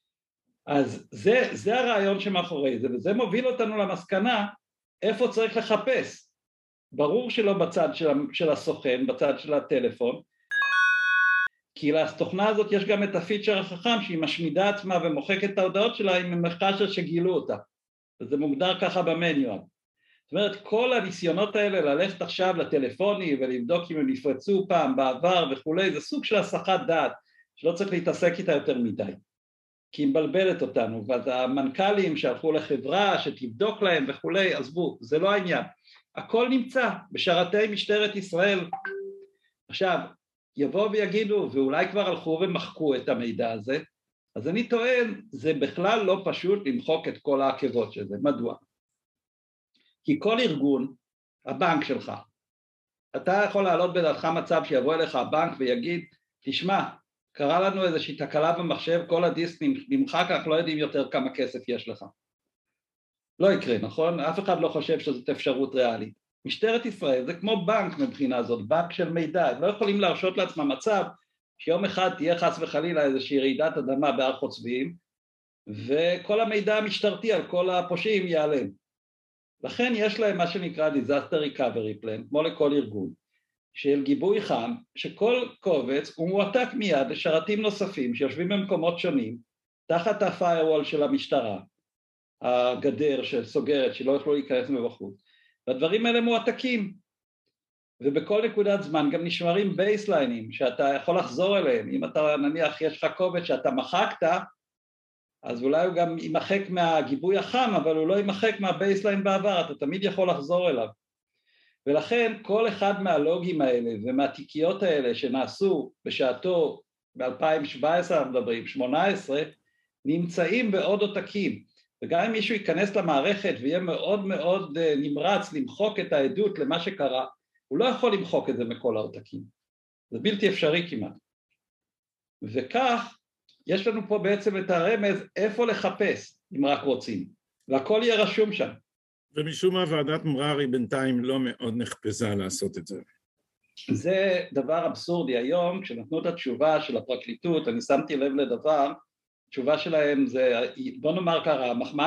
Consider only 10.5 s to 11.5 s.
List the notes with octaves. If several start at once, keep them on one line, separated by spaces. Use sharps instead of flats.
G#6
C#6
F#6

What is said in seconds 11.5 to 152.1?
כי לתוכנה הזאת יש גם את הפיצ'ר החכם שהיא משמידה עצמה ומוחקת את ההודעות שלה עם מחשב שגילו אותה. וזה מוגדר ככה במניואל. זאת אומרת, כל הניסיונות האלה ללכת עכשיו לטלפוני ולבדוק אם הם נפרצו פעם בעבר וכולי, זה סוג של הסחת דעת, שלא צריך להתעסק איתה יותר מדי, כי היא מבלבלת אותנו, ואז המנכ"לים שהלכו לחברה שתבדוק להם וכולי, עזבו, זה לא העניין. הכל נמצא בשרתי משטרת ישראל. עכשיו, יבואו ויגידו, ואולי כבר הלכו ומחקו את המידע הזה, אז אני טוען, זה בכלל לא פשוט למחוק את כל העקבות של זה, מדוע? כי כל ארגון, הבנק שלך, אתה יכול להעלות בדעתך מצב שיבוא אליך הבנק ויגיד, תשמע, קרה לנו איזושהי תקלה במחשב, כל הדיסק נמחק, אנחנו לא יודעים יותר כמה כסף יש לך. לא יקרה, נכון? אף אחד לא חושב שזאת אפשרות ריאלית. משטרת ישראל זה כמו בנק מבחינה זאת, בנק של מידע, הם לא יכולים להרשות לעצמם מצב שיום אחד תהיה חס וחלילה איזושהי רעידת אדמה בהר חוצבים, וכל המידע המשטרתי על כל הפושעים ייעלם. לכן יש להם מה שנקרא disaster recovery plan, כמו לכל ארגון, של גיבוי חם, שכל קובץ הוא מועתק מיד לשרתים נוספים שיושבים במקומות שונים, תחת ה-firewall של המשטרה, הגדר שסוגרת, שלא יוכלו להיכנס מבחוץ, והדברים האלה מועתקים, ובכל נקודת זמן גם נשמרים baseline ים שאתה יכול לחזור אליהם, אם אתה נניח יש לך קובץ שאתה מחקת, אז אולי הוא גם יימחק מהגיבוי החם, אבל הוא לא יימחק מה baseline בעבר, אתה תמיד יכול לחזור אליו. ולכן כל אחד מהלוגים האלה ומהתיקיות האלה שנעשו בשעתו ב-2017 אנחנו מדברים, 18, נמצאים בעוד עותקים. וגם אם מישהו ייכנס למערכת ויהיה מאוד מאוד אה, נמרץ למחוק את העדות למה שקרה, הוא לא יכול למחוק את זה מכל העותקים. זה בלתי אפשרי כמעט. וכך יש לנו פה בעצם את הרמז איפה לחפש, אם רק רוצים, והכל יהיה רשום שם. ומשום מה ועדת מררי בינתיים לא מאוד נחפזה לעשות את זה. זה דבר אבסורדי, היום כשנתנו את התשובה של הפרקליטות, אני שמתי לב לדבר, התשובה שלהם זה, בוא נאמר ככה, המחמאה